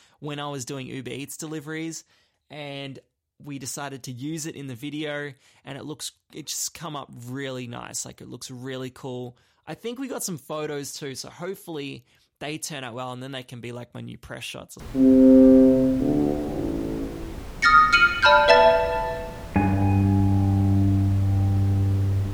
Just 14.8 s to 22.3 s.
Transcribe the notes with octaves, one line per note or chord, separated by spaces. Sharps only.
C3
D2
A1
D#6 F6 A6 A#6 C#7
F6 C#7 D#7 F#7
D5 A5 B5 F6 G6
B4 E5 A5 A6
G2 G#5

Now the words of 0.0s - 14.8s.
when I was doing Uber Eats deliveries and we decided to use it in the video and it looks it just come up really nice. Like it looks really cool. I think we got some photos too so hopefully they turn out well and then they can be like my new press shots or